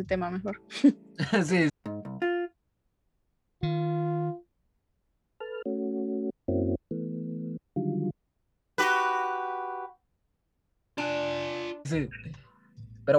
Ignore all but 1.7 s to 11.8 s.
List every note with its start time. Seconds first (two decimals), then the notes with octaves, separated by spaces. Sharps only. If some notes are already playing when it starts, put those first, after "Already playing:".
1.86 G#2
2.05 C2
2.22 F4
3.63 D#3 F4
5.40 A4 B4 A5 F6
5.66 A3 C#4 F#4
6.48 F#2 A#3 C4 C#4 E4 F#4
6.91 E3 A3 B3
7.76 D3 D#3 F#3 G3 F4
8.78 F#4 G4 B4
10.98 D4 F4 G#5